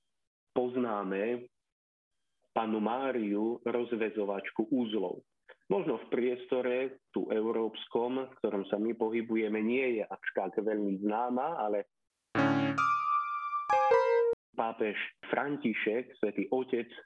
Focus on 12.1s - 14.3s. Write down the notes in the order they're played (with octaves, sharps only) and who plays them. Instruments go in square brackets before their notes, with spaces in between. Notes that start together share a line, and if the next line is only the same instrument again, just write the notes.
[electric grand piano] A2 D3 C#4
[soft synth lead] D6 [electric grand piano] D#6 F6
[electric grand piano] C5 D6 [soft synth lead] G#5
[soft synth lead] A#4 [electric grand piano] C5 B5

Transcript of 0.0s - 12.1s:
poznáme panu Máriu rozvezovačku úzlov. Možno v priestore, tu európskom, v ktorom sa my pohybujeme, nie je až tak veľmi známa, ale